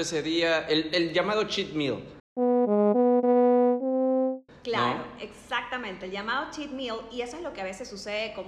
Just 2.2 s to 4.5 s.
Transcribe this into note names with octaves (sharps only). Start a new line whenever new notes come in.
B3
G#3
B3
B3
C4